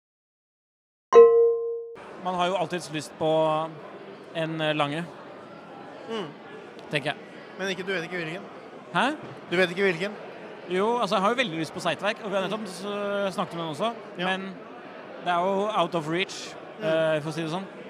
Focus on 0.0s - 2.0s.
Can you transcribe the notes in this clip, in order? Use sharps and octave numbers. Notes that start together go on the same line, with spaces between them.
A#4 F5 C6